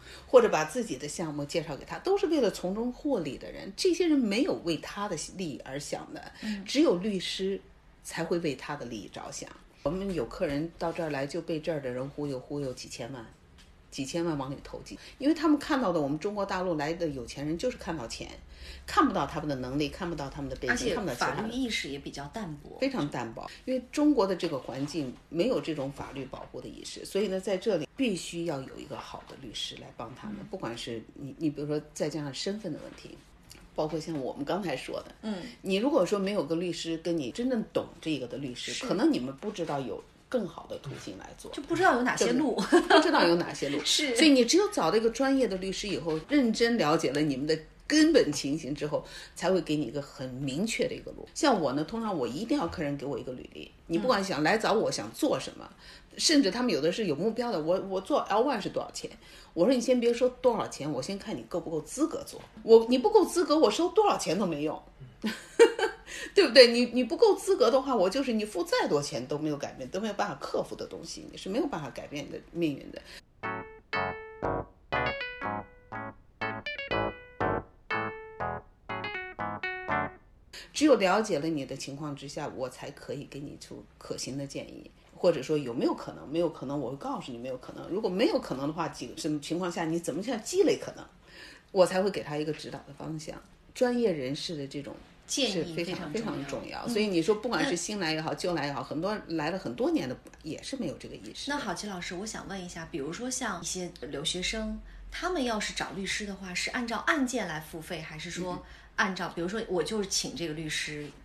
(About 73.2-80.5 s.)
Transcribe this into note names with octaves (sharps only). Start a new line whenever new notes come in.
A2 F#3 C#4 A4
F#2 C#3 G#3 C#4 A4
G#1 F#2 C#3
C#2 B2 G#3 D4 B4
C#5
B4
G#2 F#3 C#4
A2 G#3 C#4
A2 G#3 C#4 A4
D5
C#5
A1 G#2 E3 B4
G#1 F#2 D3 A3
A2 E3 G#3 A4
E2 B2 G#3
A2 F#3 C#4 G#4
G#4
F#4
G#2 E3 B3
F#4
F#2 D3 A3 D4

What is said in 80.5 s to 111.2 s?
只有了解了你的情况之下，我才可以给你出可行的建议，或者说有没有可能？没有可能，我会告诉你没有可能。如果没有可能的话，几个什么情况下你怎么样积累可能，我才会给他一个指导的方向。专业人士的这种。建议非常非常重要，所以你说不管是新来也好，旧来也好，很多来了很多年的也是没有这个意识。那好，齐老师，我想问一下，比如说像一些留学生，他们要是找律师的话，是按照案件来付费，还是说按照，比如说我就是请这个律师？